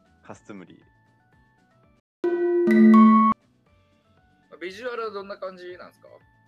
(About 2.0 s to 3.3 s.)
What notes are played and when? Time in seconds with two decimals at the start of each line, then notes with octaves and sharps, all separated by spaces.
2.24 F4
2.67 A3 B6
2.94 C#6